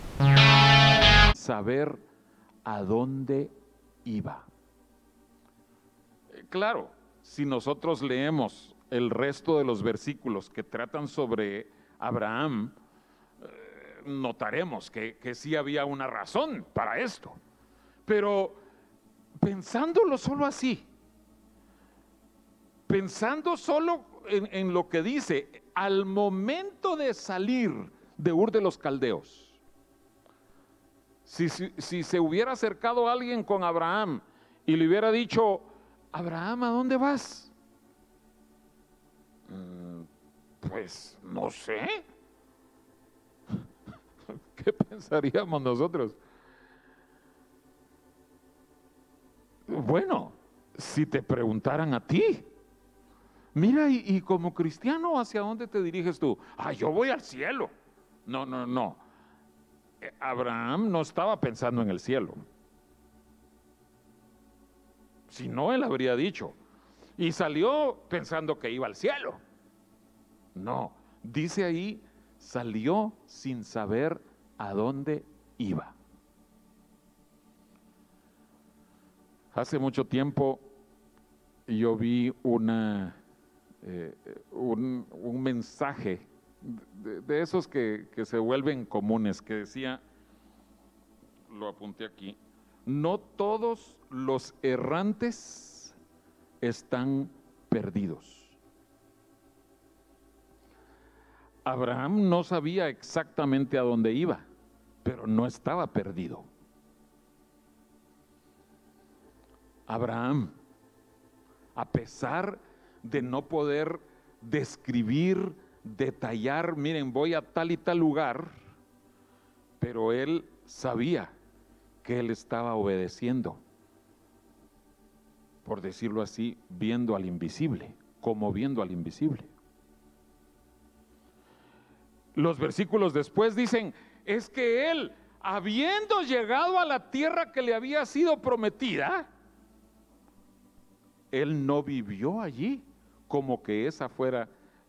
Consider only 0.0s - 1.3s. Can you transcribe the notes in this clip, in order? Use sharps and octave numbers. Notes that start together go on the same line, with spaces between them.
C#3
A3
F#1 G#3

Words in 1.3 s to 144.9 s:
saber a dónde iba. Eh, claro, si nosotros leemos el resto de los versículos que tratan sobre Abraham, notaremos que, que sí había una razón para esto. Pero pensándolo solo así, pensando solo en, en, lo que dice, al momento de salir de Ur de los Caldeos, si, se hubiera acercado alguien con Abraham y le hubiera dicho, Abraham, ¿a dónde vas? Mm, pues no sé. ¿Qué pensaríamos nosotros? Bueno, si te preguntaran a ti, mira, y, y, como cristiano, ¿hacia dónde te diriges tú? Ah, yo voy al cielo. No, no, no. Abraham no estaba pensando en el cielo. Si no, él habría dicho. Y salió pensando que iba al cielo. No, dice ahí, salió sin saber a dónde iba. Hace mucho tiempo yo vi una, eh, un, mensaje de, esos que, que se vuelven comunes, que decía, lo apunté aquí, no todos los errantes están perdidos. Abraham no sabía exactamente a dónde iba, pero no estaba perdido. Abraham, a pesar de no poder describir detallar, miren, voy a tal y tal lugar, pero él sabía que él estaba obedeciendo, por decirlo así, viendo al invisible, como viendo al invisible. Los versículos después dicen, es que él, habiendo llegado a la tierra que le había sido prometida, él no vivió allí como que esa fuera